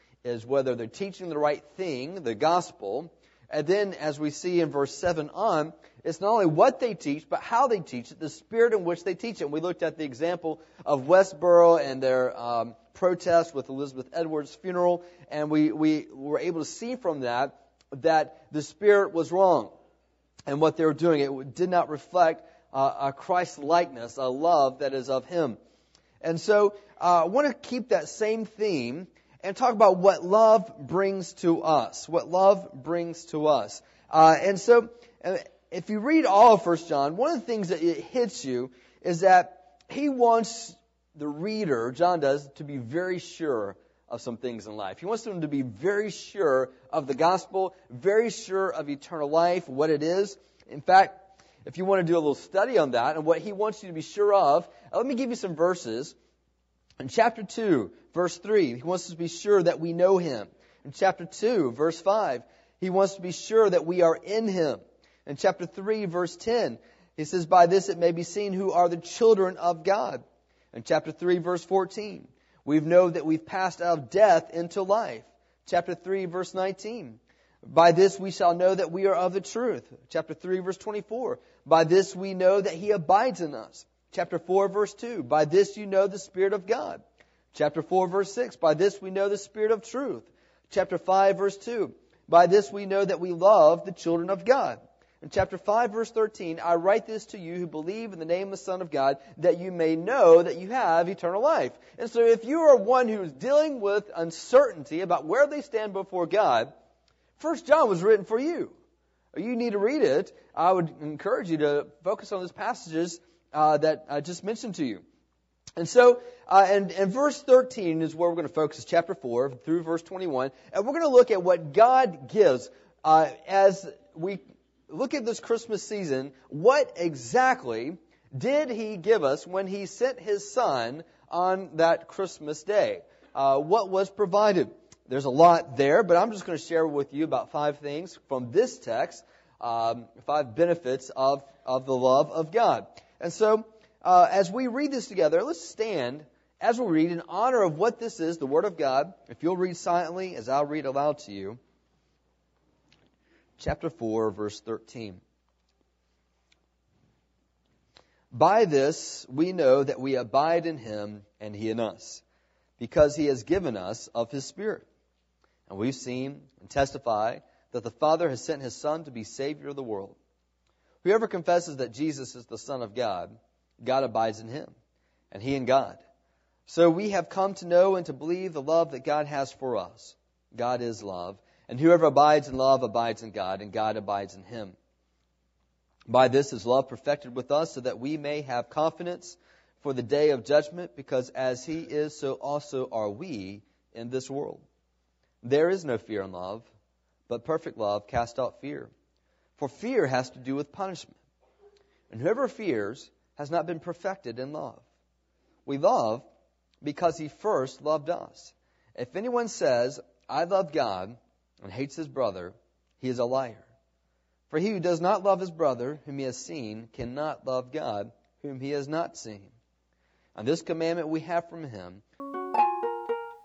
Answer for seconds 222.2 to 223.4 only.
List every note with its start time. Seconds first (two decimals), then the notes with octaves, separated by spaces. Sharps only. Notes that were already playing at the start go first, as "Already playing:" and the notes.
Already playing: C#4
222.34 F#4
222.54 A5
222.58 F4 G#5
222.83 A#4
223.09 A#4